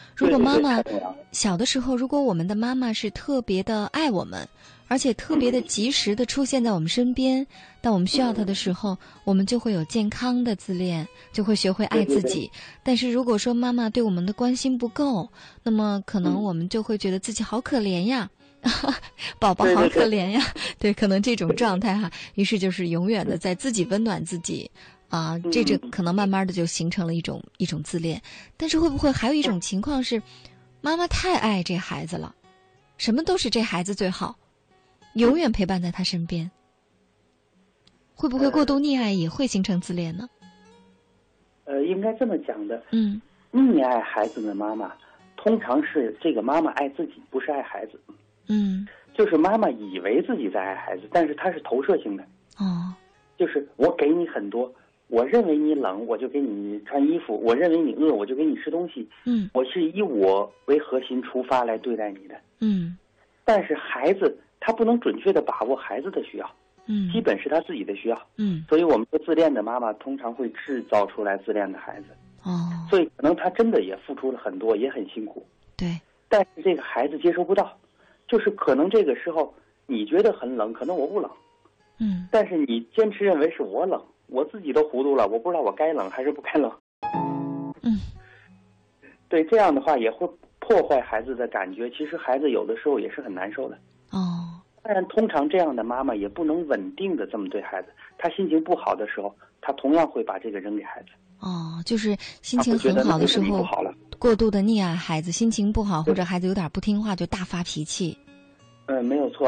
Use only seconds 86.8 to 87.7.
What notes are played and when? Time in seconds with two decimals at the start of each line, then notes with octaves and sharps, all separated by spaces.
87.03 G#5
87.13 C#3 E3 A5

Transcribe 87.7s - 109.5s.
嗯。对，这样的话也会破坏孩子的感觉。其实孩子有的时候也是很难受的。哦当然，通常这样的妈妈也不能稳定的这么对孩子。她心情不好的时候，她同样会把这个扔给孩子。哦，就是心情很好的时候不好了。过度的溺爱孩子，心情不好或者孩子有点不听话就大发脾气。嗯，没有错。